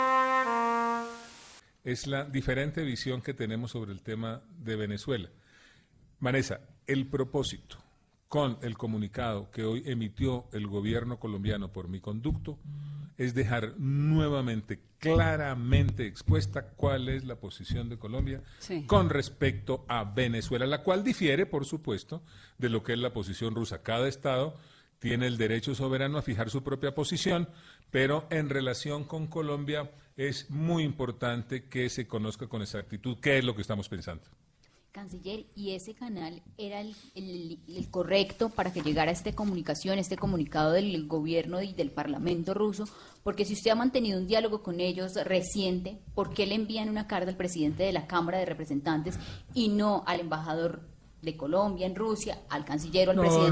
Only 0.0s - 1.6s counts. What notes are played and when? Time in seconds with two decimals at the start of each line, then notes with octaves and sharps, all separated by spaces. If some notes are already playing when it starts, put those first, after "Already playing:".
Already playing: C4
0.46 A#3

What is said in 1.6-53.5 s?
es la diferente visión que tenemos sobre el tema de Venezuela. Vanessa, el propósito con el comunicado que hoy emitió el gobierno colombiano por mi conducto es dejar nuevamente claramente expuesta cuál es la posición de Colombia con respecto a Venezuela, la cual difiere, por supuesto, de lo que es la posición rusa. Cada Estado tiene el derecho soberano a fijar su propia posición, pero en relación con Colombia es muy importante que se conozca con exactitud qué es lo que estamos pensando. Canciller, ¿y ese canal era el, correcto para que llegara esta comunicación, este comunicado del gobierno y del Parlamento ruso? Porque si usted ha mantenido un diálogo con ellos reciente, ¿por qué le envían una carta al presidente de la Cámara de Representantes y no al embajador de Colombia en Rusia, al canciller o al presidente.